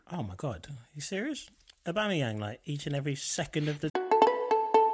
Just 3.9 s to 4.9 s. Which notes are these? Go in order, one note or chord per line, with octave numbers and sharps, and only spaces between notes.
F#4
A4
A4
B4
A4
A4